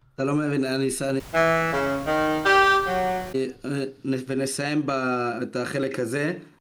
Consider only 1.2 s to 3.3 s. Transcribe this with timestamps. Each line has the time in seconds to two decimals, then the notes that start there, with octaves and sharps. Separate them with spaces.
1.34 E3
1.73 C#3
2.06 D#3
2.44 G4
2.87 F#3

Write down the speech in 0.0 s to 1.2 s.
אתה לא מבין, אני,